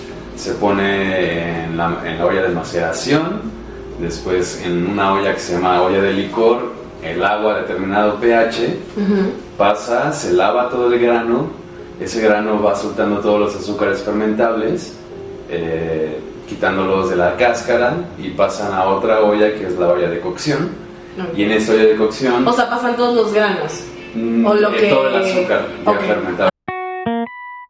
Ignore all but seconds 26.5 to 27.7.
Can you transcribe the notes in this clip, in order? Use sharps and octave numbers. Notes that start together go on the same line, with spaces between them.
F#4
A#3
B5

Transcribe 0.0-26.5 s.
se pone en la, en la olla de maceración, después en una olla que se llama olla de licor, el agua a determinado pH, pasa, se lava todo el grano, ese grano va soltando todos los azúcares fermentables, eh, quitándolos de la cáscara y pasan a otra olla que es la olla de cocción. Y en esta olla de cocción O sea, pasan todos los granos. mm, O lo eh, que. todo el azúcar ya Ok, fermentado.